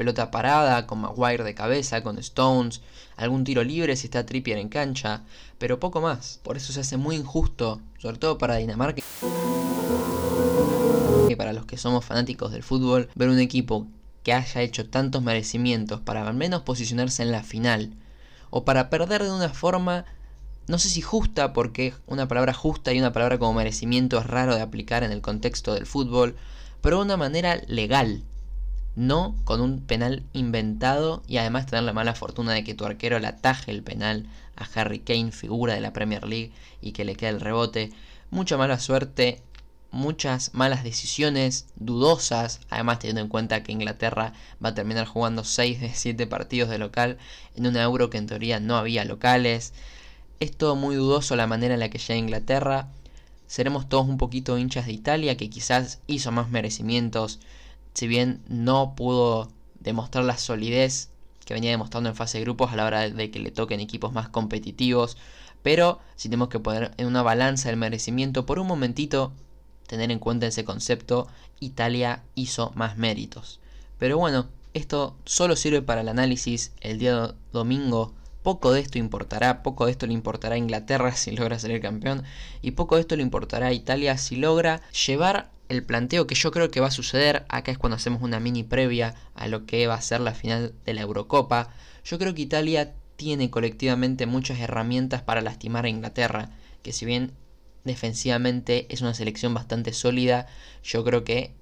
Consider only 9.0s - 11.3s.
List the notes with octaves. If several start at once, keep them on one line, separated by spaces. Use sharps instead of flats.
F3 B3 B4
C3 B3 B4
F3 B3 B4
A#4
F2 B3 B4
F2
B4
A#4
F2 B3 B4
D2 B3 B4
D3 A#3 A#4
A3 A4
E1
G#3 G#4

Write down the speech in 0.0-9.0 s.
pelota parada, con Maguire de cabeza, con Stones, algún tiro libre si está Trippier en cancha, pero poco más. Por eso se hace muy injusto, sobre todo para Dinamarca